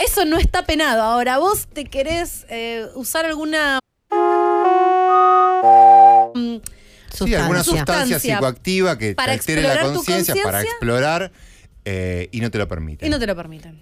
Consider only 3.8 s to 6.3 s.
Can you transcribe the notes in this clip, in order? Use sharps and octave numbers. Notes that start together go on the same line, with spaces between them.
F4 G#4
F#4
D#6
A#2 G5